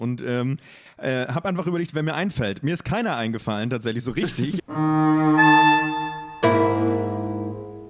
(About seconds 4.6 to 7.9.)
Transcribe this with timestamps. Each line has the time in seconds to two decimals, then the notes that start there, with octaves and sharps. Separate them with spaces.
4.70 D#3
5.38 A5
6.43 G#2 A#3 E4